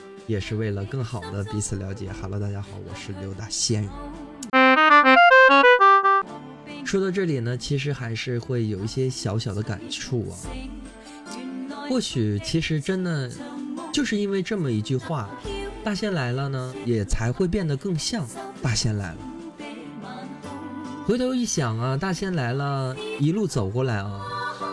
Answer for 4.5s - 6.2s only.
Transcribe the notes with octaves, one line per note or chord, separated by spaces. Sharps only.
C4
D#4
D4
C4
F5
C5
C#4
B4
G4
G4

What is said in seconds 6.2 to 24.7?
说到这里呢，其实还是会有一些小小的感触啊。或许其实真的就是因为这么一句话，大仙来了呢，也才会变得更像大仙来了。回头一想啊，大仙来了一路走过来啊，